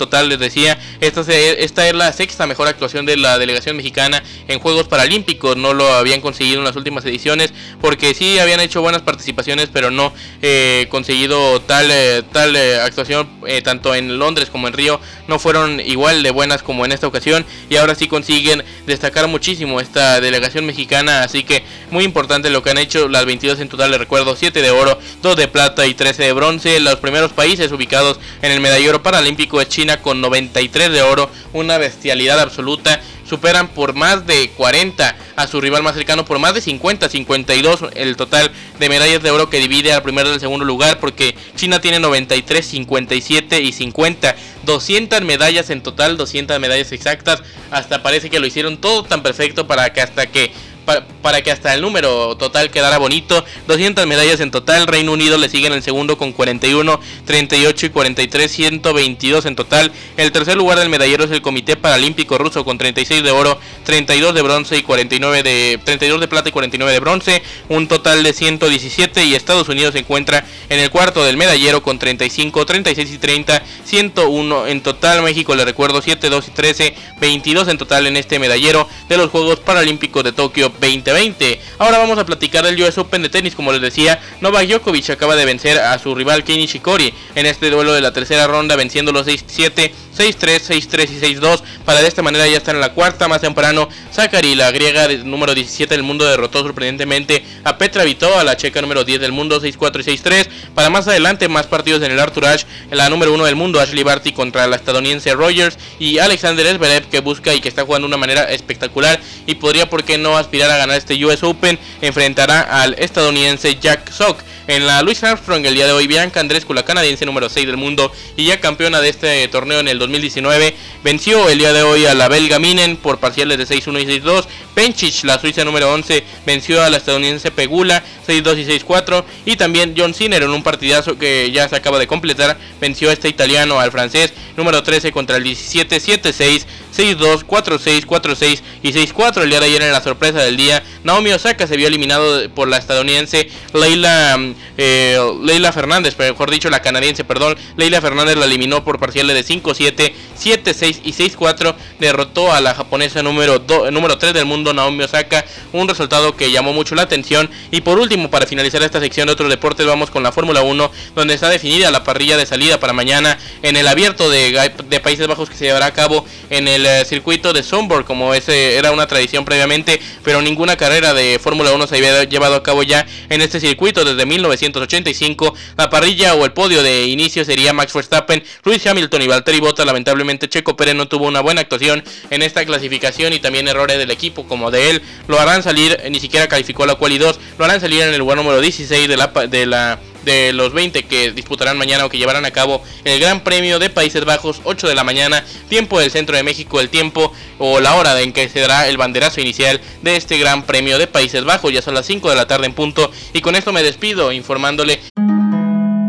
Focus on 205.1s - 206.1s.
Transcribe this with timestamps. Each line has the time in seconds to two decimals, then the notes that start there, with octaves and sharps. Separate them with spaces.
205.17 G#3
205.28 D#4
205.40 D#4
205.52 E3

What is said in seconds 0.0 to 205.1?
total les decía. Esta, esta es la sexta mejor actuación de la delegación mexicana en Juegos Paralímpicos, no lo habían conseguido en las últimas ediciones porque sí habían hecho buenas participaciones, pero no eh, conseguido tal, eh, tal eh, actuación tanto en Londres como en Río, no fueron igual de buenas como en esta ocasión y ahora sí consiguen destacar muchísimo esta delegación mexicana, así que muy importante lo que han hecho, las 22 en total, les recuerdo, 7 de oro, 2 de plata y 13 de bronce, los primeros países ubicados en el medallero paralímpico es China con 93 de oro, una bestialidad absoluta, superan por más de 40 a su rival más cercano, por más de 50, 52 el total de medallas de oro que divide al primero del segundo lugar, porque China tiene 93, 57 y 50, 200 medallas en total, 200 medallas exactas, hasta parece que lo hicieron todo tan perfecto para que hasta que para, que hasta el número total quedara bonito. 200 medallas en total. Reino Unido le sigue en el segundo con 41, 38 y 43, 122 en total. El tercer lugar del medallero es el Comité Paralímpico Ruso con 36 de oro, 32 de bronce y 49 de 32 de plata y 49 de bronce, un total de 117 y Estados Unidos se encuentra en el cuarto del medallero con 35, 36 y 30, 101 en total. México le recuerdo 7, 2 y 13, 22 en total en este medallero de los Juegos Paralímpicos de Tokio 2020. Ahora vamos a platicar del US Open de tenis, como les decía, Novak Djokovic acaba de vencer a su rival Kenny Shikori en este duelo de la tercera ronda, venciendo los 6-7, 6-3, 6-3 y 6-2. Para de esta manera ya estar en la cuarta. Más temprano, Zachary, la griega número 17 del mundo, derrotó sorprendentemente a Petra Vitova, la checa número 10 del mundo, 6-4 y 6-3. Para más adelante, más partidos en el Arthur Ashe, la número 1 del mundo, Ashley Barty contra la estadounidense Rogers y Alexander Zverev que busca y que está jugando de una manera espectacular y podría, por qué no, aspirar a ganar este US Open. Enfrentará al estadounidense Jack Sock. En la Louis Armstrong el día de hoy, Bianca Andrescu, la canadiense número 6 del mundo y ya campeona de este torneo en el 2019, venció el día de hoy a la belga Minen por parciales de 6-1 y 6-2. Penchich, la suiza número 11, venció a la estadounidense Pegula 6-2 y 6-4. Y también John Sinner en un partidazo que ya se acaba de completar, venció a este italiano al francés número 13 contra el 17, 7-6, 6-2, 4-6, 4-6 y 6-4. El día de ayer en la sorpresa del día, Naomi Osaka se vio eliminado por la estadounidense Leila eh, Leila Fernández, mejor dicho, la canadiense, perdón. Leila Fernández la eliminó por parciales de 5-7, 7-6 y 6-4. Derrotó a la japonesa número, número 3 del mundo, Naomi Osaka. Un resultado que llamó mucho la atención. Y por último, para finalizar esta sección de otros deportes, vamos con la Fórmula 1, donde está definida la parrilla de salida para mañana en el abierto de, de Países Bajos que se llevará a cabo en el eh, circuito de Zandvoort, como ese era una tradición previamente, pero ninguna carrera de Fórmula 1 se había llevado a cabo ya en este circuito desde 1985. La parrilla o el podio de inicio sería Max Verstappen, Luis Hamilton y Valtteri Bottas. Lamentablemente Checo Pérez no tuvo una buena actuación en esta clasificación y también errores del equipo como de él. Lo harán salir, ni siquiera calificó la cual y 2, lo harán salir en el lugar número 16 de la, de la de los 20 que disputarán mañana o que llevarán a cabo el Gran Premio de Países Bajos, 8 de la mañana, tiempo del centro de México, el tiempo o la hora en que se dará el banderazo inicial de este Gran Premio de Países Bajos. Ya son las 5 de la tarde en punto y con esto me despido informándole